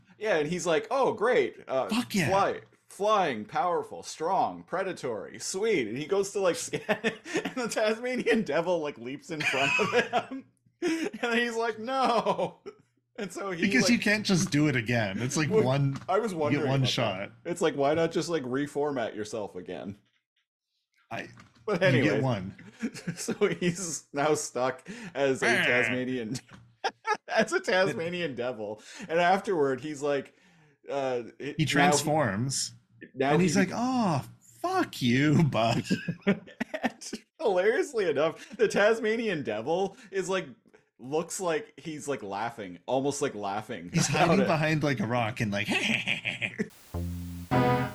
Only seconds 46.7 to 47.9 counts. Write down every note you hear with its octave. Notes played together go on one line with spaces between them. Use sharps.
F2
B1 F2 C3 G#3 B3